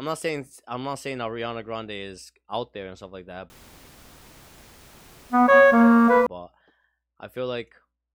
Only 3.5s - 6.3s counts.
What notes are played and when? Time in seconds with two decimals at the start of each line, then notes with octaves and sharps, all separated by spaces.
5.33 B3
5.48 C#5
5.73 A#3
6.10 B4